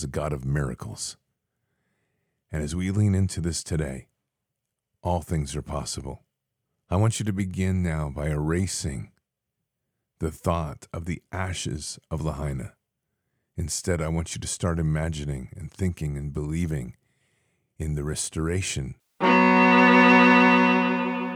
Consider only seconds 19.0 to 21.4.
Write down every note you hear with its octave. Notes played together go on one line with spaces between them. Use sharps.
F#3 B3